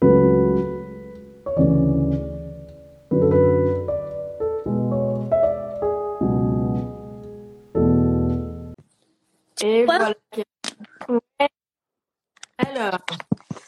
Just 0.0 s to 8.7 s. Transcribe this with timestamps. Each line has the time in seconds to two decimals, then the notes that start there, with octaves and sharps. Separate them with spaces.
0.02 C#2 C#3 F#3 A3 B4
1.46 C#5
1.56 D2 C#3 E3 D5
3.11 F#2 D3 F#3 B4
3.21 A4
3.31 B4
3.88 D5
4.40 A4
4.66 B2 G#3 B3
4.91 C#5
5.32 E5
5.43 D5
5.82 G#4
6.21 C#2 B2 F#3 B3
7.75 E2 B2 A3 A4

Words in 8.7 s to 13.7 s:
Et voilà. Ouais. Alors.